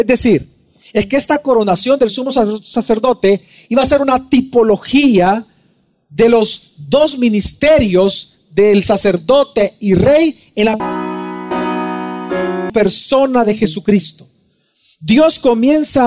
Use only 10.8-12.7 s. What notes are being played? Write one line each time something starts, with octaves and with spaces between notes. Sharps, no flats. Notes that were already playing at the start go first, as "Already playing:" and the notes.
Already playing: F#3 B3 D#4 G#5 B5
F#3 B3 D#4
F#3 C#4 F4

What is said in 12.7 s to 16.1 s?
persona de Jesucristo. Dios comienza